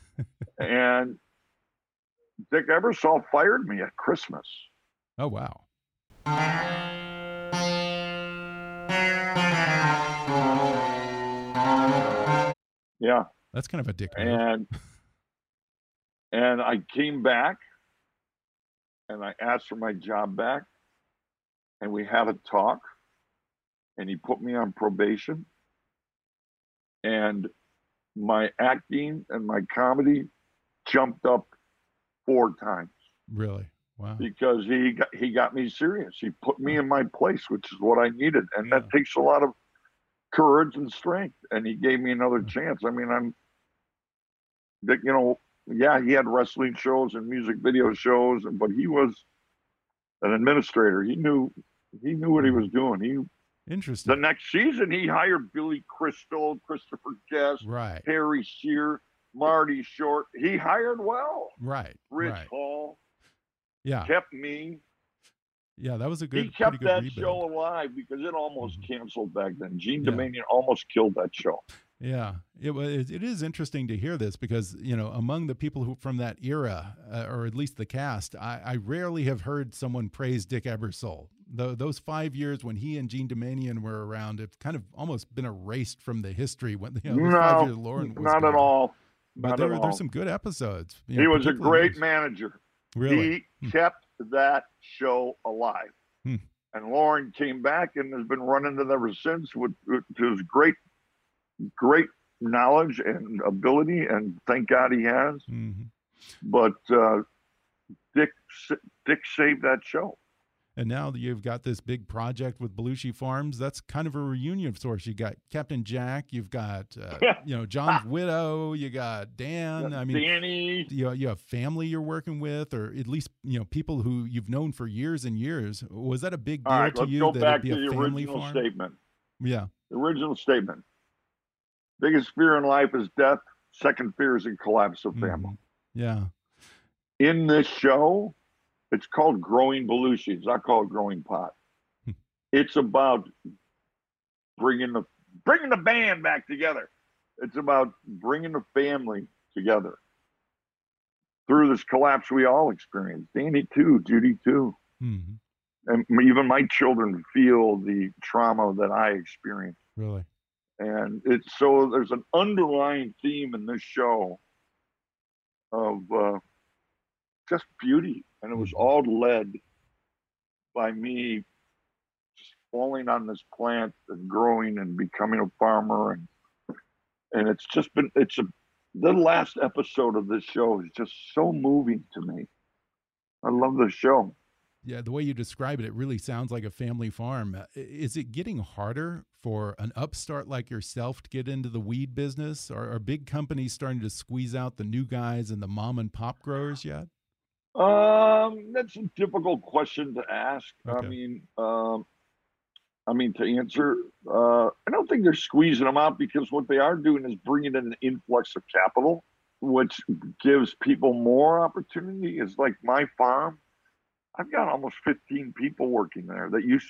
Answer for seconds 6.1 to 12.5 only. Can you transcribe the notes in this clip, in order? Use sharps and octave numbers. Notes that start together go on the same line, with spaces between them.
D3
D#3
E3
F3
F3
F#3
F3
E3
D#3
D3
C#3
C3
C#3
B2
B2
C3
C3
C#3
A2
G#2
D3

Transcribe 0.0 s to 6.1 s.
and Dick Ebersol fired me at Christmas. Oh wow.